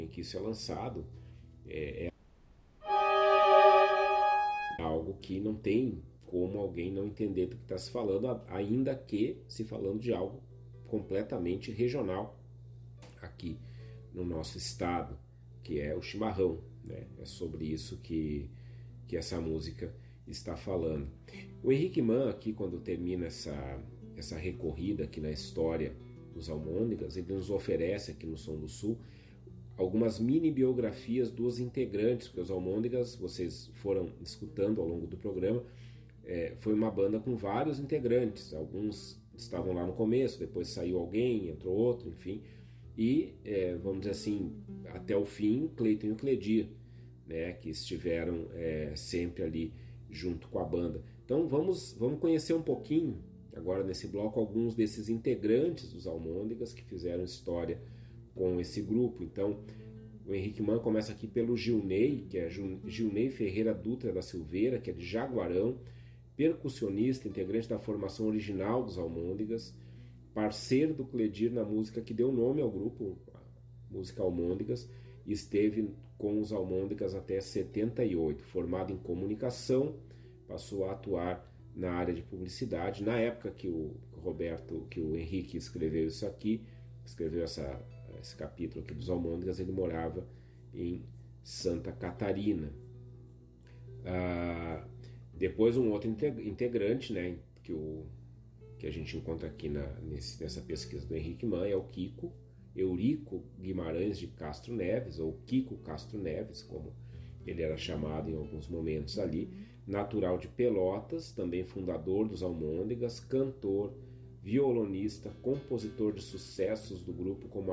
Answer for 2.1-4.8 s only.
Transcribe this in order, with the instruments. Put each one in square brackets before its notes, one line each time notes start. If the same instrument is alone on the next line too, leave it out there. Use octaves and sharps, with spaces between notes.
[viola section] G4 D5 D#5 [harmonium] G#5